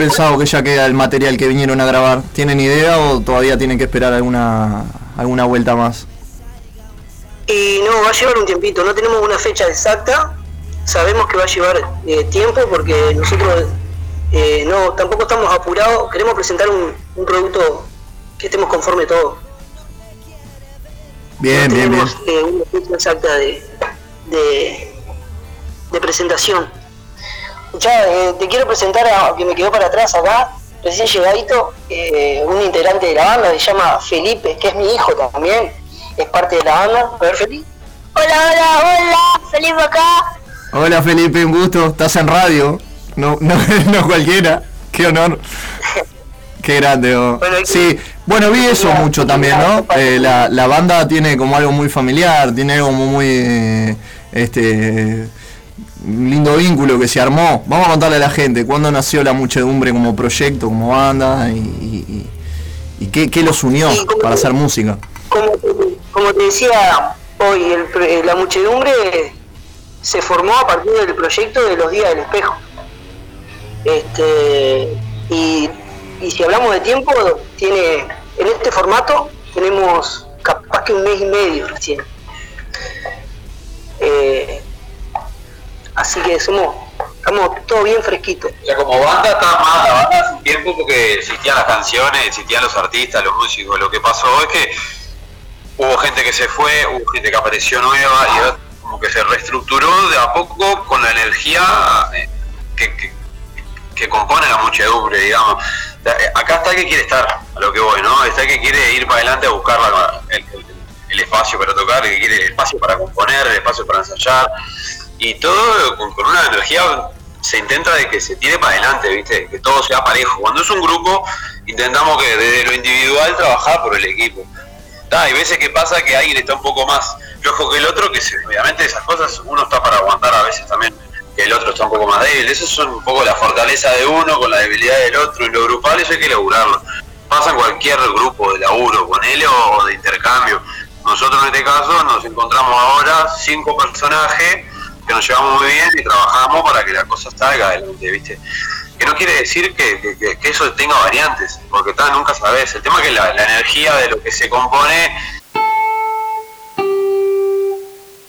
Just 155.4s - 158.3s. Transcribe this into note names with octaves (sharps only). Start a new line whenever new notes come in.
A4
G4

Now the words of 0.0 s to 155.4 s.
pensado que ya queda el material que vinieron a grabar? ¿Tienen idea o todavía tienen que esperar alguna, alguna vuelta más? Y no, va a llevar un tiempito, no tenemos una fecha exacta, sabemos que va a llevar eh, tiempo porque nosotros eh, no tampoco estamos apurados, queremos presentar un, un producto que estemos conforme todos. Bien, bien, bien. tenemos eh, una fecha exacta de, de, de presentación. Ya, eh, te quiero presentar a que me quedó para atrás acá, recién llegadito, eh, un integrante de la banda, se llama Felipe, que es mi hijo también, es parte de la banda. A ver, Felipe. Hola, hola, hola, Felipe acá. Hola Felipe, un gusto. Estás en radio. No, no, no cualquiera. Qué honor. Qué grande. oh. Sí, bueno, vi eso mucho también, ¿no? Eh, la, la banda tiene como algo muy familiar, tiene algo como muy... eh, este lindo vínculo que se armó. Vamos a contarle a la gente cuándo nació la muchedumbre como proyecto, como banda y, y- y- y qué, qué los unió para hacer música. como, te- como te decía hoy, el la muchedumbre se formó a partir del proyecto de los días del espejo. Este, y, y si hablamos de tiempo, tiene en este formato tenemos capaz que un mes y medio recién. Eh, así que somos, estamos todo bien fresquito. O sea, como banda está más, la banda hace un tiempo porque existían las canciones, existían los artistas, los músicos. Lo que pasó es que hubo gente que se fue, hubo gente que apareció nueva y otra como que se reestructuró de a poco con la energía eh, que, que, compone la muchedumbre, digamos. Eh, Acá está el que quiere estar, a lo que voy, ¿no? Está el que quiere ir para adelante a buscar el espacio para tocar, el que quiere el espacio para componer, el espacio para ensayar, y todo con, con una energía se intenta de que se tire para adelante, ¿viste? Que todo sea parejo. Cuando es un grupo, intentamos que desde lo individual trabajar por el equipo. Ta, hay veces que pasa que alguien está un poco más flojo que el otro, que obviamente esas cosas uno está para aguantar a veces también, que el otro está un poco más débil. Eso son un poco la fortaleza de uno con la debilidad del otro. Y lo grupal eso hay que laburarlo. Pasa en cualquier grupo de laburo, con él o de intercambio. Nosotros en este caso nos encontramos ahora cinco personajes que nos llevamos muy bien y trabajamos para que la cosa salga adelante, ¿viste? Que no quiere decir que, eso tenga variantes, porque tal, nunca sabes. El tema es que la, la energía de lo que se compone